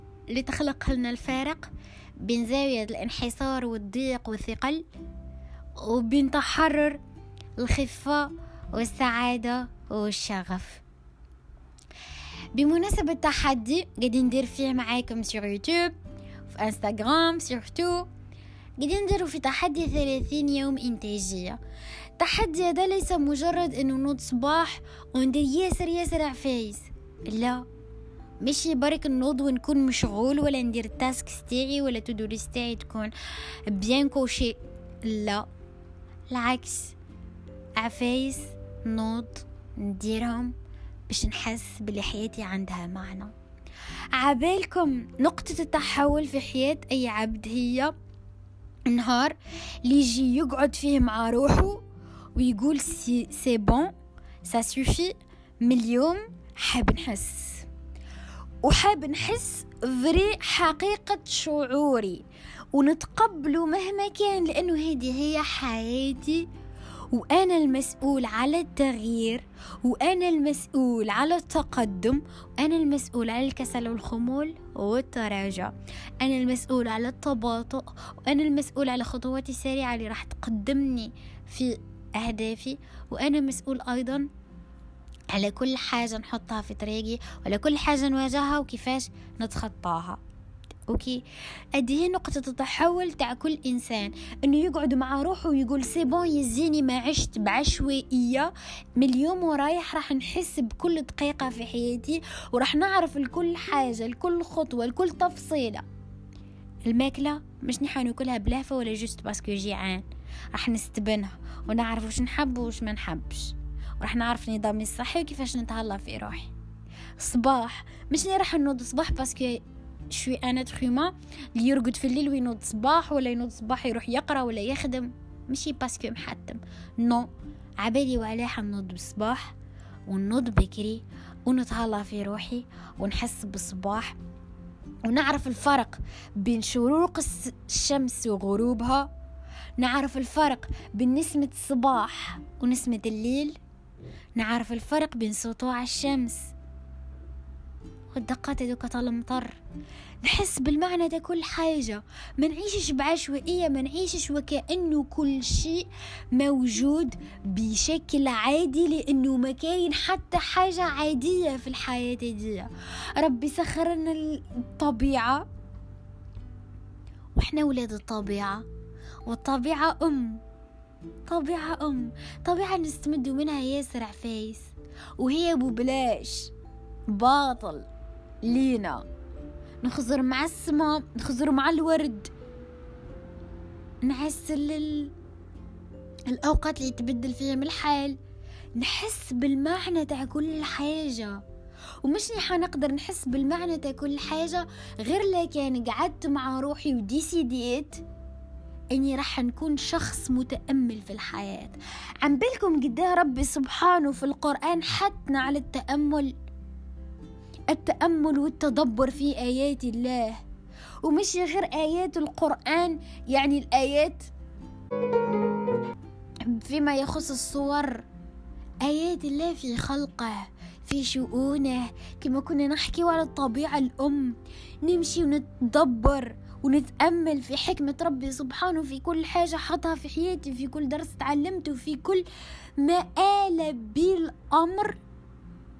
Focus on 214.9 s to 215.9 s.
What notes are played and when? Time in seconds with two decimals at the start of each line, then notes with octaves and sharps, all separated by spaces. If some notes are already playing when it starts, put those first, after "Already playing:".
Already playing: G#2 D#3 G#3 B4 C#5
215.02 B4
215.13 A#4
215.27 G#3
215.33 G#4
215.42 A#4
215.67 B4
215.71 B2 A#4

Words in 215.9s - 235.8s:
فيما يخص الصور. آيات الله في خلقه في شؤونه. كما كنا نحكي على الطبيعة الأم. نمشي ونتدبر. ونتأمل في حكمة ربي سبحانه في كل حاجة حطها في حياتي في كل درس تعلمته في كل ما آل بي الأمر